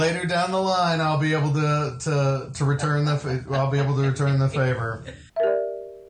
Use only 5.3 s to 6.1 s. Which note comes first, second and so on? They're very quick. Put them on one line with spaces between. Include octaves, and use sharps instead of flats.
E5 A#4 G4 D5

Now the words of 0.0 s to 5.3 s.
later down the line, I'll be able to to to return the I'll be able to return the favor.